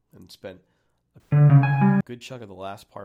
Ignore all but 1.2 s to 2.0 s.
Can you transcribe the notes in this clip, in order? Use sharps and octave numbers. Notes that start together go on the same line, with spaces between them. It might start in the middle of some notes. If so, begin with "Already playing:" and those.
D3
C#3
G#5
G3